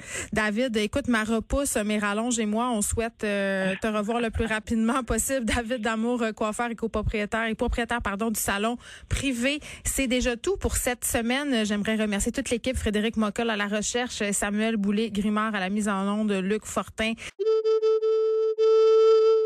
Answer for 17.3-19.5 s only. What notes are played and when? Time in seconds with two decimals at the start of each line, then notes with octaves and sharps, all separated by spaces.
17.39 G4
17.44 A4
17.63 A4
17.81 A4
18.01 A4
18.57 A4